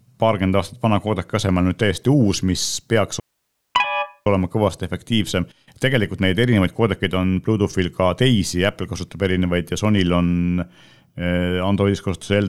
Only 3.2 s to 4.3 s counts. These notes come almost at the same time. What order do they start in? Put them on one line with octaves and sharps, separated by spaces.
B5 G#5 D5